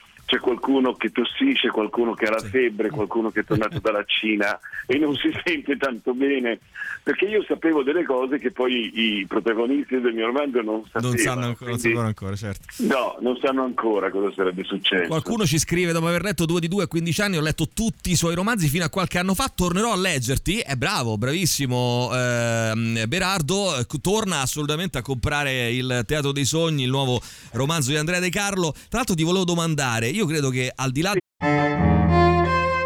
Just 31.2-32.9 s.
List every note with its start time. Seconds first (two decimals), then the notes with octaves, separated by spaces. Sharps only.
31.42 D3 A4
31.75 E2 G#2
32.12 F4
32.48 C5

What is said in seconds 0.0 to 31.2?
c'è qualcuno che tossisce, qualcuno che ha la febbre, qualcuno che è tornato dalla Cina e non si sente tanto bene, perché io sapevo delle cose che poi i protagonisti del mio romanzo non sapevano. Non sanno ancora, non quindi- sapevano ancora, certo. No, non sanno ancora cosa sarebbe successo. Qualcuno ci scrive dopo aver letto due di due a 15 anni, ho letto tutti i suoi romanzi fino a qualche anno fa, tornerò a leggerti. È bravo, bravissimo ehm, Berardo, eh, torna assolutamente a comprare il Teatro dei Sogni, il nuovo romanzo di Andrea De Carlo. Tra l'altro ti volevo domandare, io credo che al di là Sì.